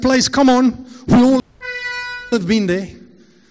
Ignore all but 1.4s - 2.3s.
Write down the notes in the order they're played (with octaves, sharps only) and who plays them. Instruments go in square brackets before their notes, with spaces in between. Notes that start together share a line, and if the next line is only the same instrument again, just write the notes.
[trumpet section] B4